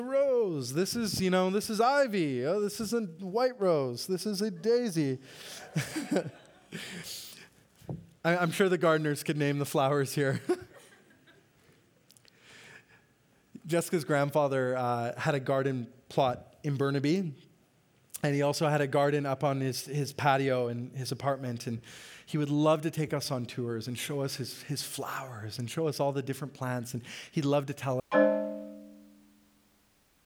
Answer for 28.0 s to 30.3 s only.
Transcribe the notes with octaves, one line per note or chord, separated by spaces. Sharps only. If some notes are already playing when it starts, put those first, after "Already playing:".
G#3 D4 C5 D5 G#5 C6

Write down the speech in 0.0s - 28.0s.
rose. This is, you know, this is ivy. Oh, this is a white rose. This is a daisy. I'm sure the gardeners could name the flowers here. Jessica's grandfather uh, had a garden plot in Burnaby, and he also had a garden up on his, his patio in his apartment. And he would love to take us on tours and show us his, his flowers and show us all the different plants. And he'd love to tell